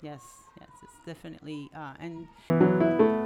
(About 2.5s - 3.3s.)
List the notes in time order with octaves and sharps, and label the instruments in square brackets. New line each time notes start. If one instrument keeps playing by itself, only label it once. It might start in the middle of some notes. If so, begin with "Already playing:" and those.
Already playing: [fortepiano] E3 [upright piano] B3
[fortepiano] F#3
E4
A3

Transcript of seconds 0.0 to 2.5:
Yes, yes, it's definitely, uh, and